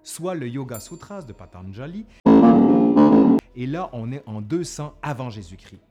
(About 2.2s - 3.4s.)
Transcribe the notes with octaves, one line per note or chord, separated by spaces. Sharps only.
A1
A#2
D#1
A#1
D2
A1
D#1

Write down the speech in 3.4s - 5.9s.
et là on est en 200 avant Jésus-Christ.